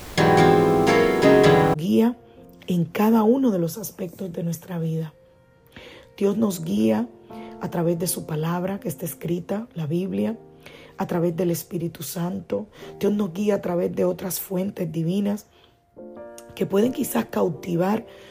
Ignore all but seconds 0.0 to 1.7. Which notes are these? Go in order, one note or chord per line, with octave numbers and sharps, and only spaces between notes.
G#2 B2 E3 F#3 G3
E3 F3 C4
F#3 A#3 B3 A4 C#5 F5
C#3 F#3 G#3 D#4
G2 B2 D3 E3 F#3